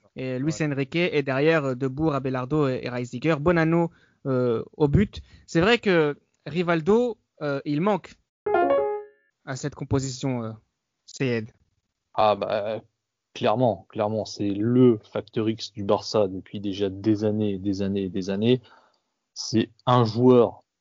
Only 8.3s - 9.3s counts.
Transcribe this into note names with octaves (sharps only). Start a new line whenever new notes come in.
G#4
F4
C#4
C#5
G#4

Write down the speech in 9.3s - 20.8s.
à cette composition, euh, Sayed. Ah bah clairement, clairement, c'est le facteur X du Barça depuis déjà des années, des années, et des années. C'est un joueur